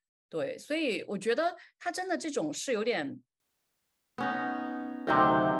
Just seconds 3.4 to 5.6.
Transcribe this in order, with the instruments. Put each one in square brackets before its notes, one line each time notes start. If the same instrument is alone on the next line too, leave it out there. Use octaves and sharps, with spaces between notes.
[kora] B3 C#4 D#4
[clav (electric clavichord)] D2 C3 [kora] D#3 F#3 C4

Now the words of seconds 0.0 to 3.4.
对，所以我觉得他真的这种是有点